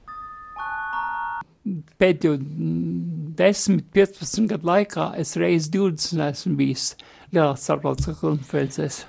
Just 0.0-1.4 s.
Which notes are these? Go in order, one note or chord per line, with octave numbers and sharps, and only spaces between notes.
D#6 A6
G#5 A5 C#6 F#6
A#5 C#6 F6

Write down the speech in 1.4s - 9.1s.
pēdējo 10, 15 gadu laikā es reiz 20 esmu bijis lielās starptautiskās konferencēs.